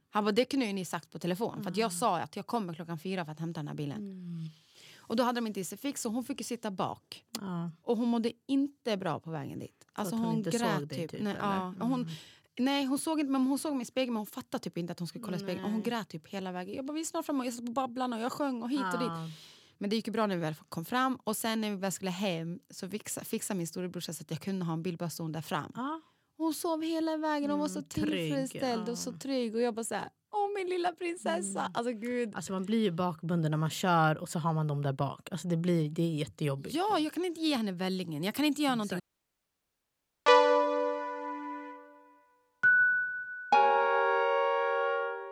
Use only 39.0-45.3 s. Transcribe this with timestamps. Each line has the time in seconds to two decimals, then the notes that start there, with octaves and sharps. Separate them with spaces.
40.26 D4 B4
42.63 F#6
43.52 G4 A#4 C#5 G#5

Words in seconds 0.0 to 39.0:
Han bara, det kunde ju ni sagt på telefon för att jag sa att jag kommer klockan fyra för att hämta den här bilen. Och då hade de inte Isofix så hon fick ju sitta bak. Ja. Och hon mådde inte bra på vägen dit. Alltså hon hon, grät typ. typ, nej, ja, och hon, nej hon såg inte men hon såg mig i spegeln men hon fattade typ inte att hon skulle kolla i spegeln. Och hon grät typ hela vägen. Jag bara vi är snart framme och jag satt på Babblarna och jag sjöng och hit och dit. Men det gick ju bra när vi väl kom fram och sen när vi väl skulle hem så fixade, fixade min storebrorsa så att jag kunde ha en bild bara stående där fram. Hon sov hela vägen och var så trygg, tillfredsställd och så trygg och jag bara såhär Åh min lilla prinsessa! Alltså gud. Alltså man blir ju bakbunden när man kör och så har man dem där bak. Alltså det, blir, det är jättejobbigt. Ja, jag kan inte ge henne vällingen. Jag kan inte göra någonting.